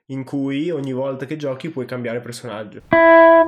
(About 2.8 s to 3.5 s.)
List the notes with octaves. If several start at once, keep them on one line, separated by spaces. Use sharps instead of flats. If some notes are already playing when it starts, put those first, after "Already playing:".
E4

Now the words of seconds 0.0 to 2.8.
In cui ogni volta che giochi puoi cambiare personaggio.